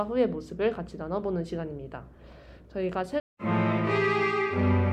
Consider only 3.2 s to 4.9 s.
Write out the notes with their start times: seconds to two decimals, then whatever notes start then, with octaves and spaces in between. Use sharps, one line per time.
3.42 A2 E3 F3 G#3
3.86 G4 G#4
4.50 F#2 B2 G3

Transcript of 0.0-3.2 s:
후의 모습을 같이 나눠보는 시간입니다. 저희가 세